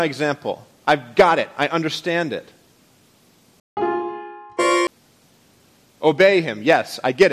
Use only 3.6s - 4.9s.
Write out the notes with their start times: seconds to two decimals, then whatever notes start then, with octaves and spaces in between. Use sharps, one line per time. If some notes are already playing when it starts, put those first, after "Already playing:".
3.77 F4 G#4
4.59 F4 A#4 C5 D5 C6 C#6